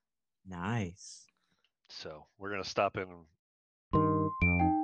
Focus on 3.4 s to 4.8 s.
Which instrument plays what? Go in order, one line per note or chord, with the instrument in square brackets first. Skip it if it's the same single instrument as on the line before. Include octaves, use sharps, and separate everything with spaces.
[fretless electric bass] G2 D#3 [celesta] C6
[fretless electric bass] F2 [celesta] D7
[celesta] D#4 G5